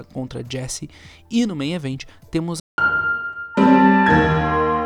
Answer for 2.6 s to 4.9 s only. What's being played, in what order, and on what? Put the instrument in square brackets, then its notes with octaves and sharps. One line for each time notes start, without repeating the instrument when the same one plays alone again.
[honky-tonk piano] F6
[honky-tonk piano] G3 C4 [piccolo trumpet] A5
[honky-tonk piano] D#2 D#3 G#6
[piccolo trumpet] C6